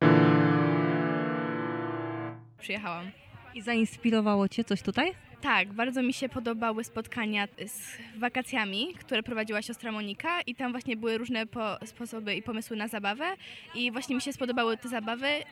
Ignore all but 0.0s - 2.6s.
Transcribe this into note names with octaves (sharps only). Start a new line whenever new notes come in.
A#2 D3 E3